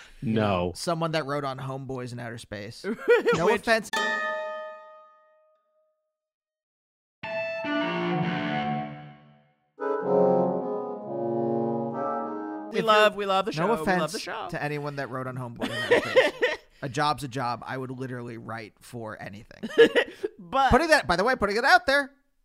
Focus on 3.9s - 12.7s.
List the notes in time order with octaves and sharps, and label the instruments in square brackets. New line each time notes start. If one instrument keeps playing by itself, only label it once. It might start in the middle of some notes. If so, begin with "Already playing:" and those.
[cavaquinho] D#5 A5
[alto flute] E5 [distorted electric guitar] A5
[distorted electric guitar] D4
F3 A#5
[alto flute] F#5
[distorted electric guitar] D2
[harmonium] C#4 D#4 G#4 A4 B4
C#3 F3 F#3 G#3 C4
G#3 B3
A#2 C#3
A#3 C#4 D#4 G4 A4
G#3 D#4